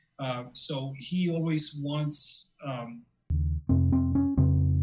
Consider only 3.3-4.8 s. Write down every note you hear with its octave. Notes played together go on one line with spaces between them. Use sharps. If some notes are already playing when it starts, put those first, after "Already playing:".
Already playing: D#2 C#3
F2 C3 C4
C4
C#4
F2 C#3 C4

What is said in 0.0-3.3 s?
Uh, so he always wants um,